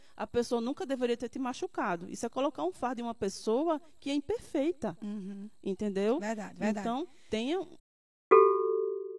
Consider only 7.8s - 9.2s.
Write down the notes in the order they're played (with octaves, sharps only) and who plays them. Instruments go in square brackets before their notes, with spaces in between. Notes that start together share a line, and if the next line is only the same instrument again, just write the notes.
[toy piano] F#4 G4 A4